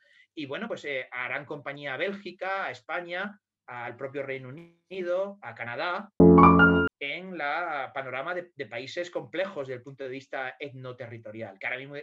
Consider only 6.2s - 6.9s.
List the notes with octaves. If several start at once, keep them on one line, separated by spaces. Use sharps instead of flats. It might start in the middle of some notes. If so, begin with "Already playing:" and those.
Already playing: F2 F3 A3 C#4
C#6
D6
F6